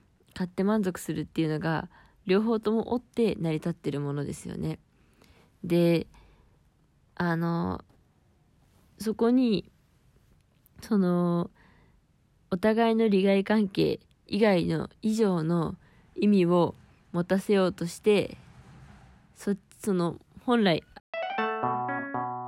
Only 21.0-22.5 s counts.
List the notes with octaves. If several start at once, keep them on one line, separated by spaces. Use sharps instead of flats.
E5
F#5
G5
A3 F#5 A5
B2
C#4
B2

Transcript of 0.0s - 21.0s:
買って満足するっていうのが、両方とも追って成り立ってるものですよね。で、あの、そこに、その、お互いの利害関係以外の以上の意味を持たせようとして、そ、その、本来